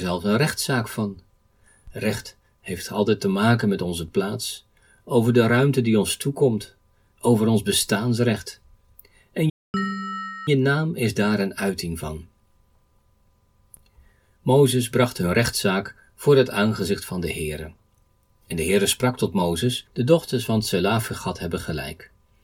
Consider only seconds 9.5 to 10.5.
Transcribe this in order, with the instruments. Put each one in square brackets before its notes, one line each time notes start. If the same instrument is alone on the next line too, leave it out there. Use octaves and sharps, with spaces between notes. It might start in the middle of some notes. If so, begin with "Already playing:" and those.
[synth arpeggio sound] G3 [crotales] E6 A#6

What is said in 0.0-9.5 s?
zelfs een rechtszaak van. Recht heeft altijd te maken met onze plaats, over de ruimte die ons toekomt, over ons bestaansrecht. En